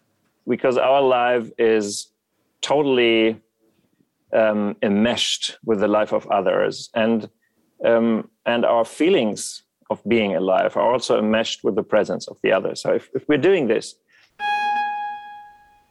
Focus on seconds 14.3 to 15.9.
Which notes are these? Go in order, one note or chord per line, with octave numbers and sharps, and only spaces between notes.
G#5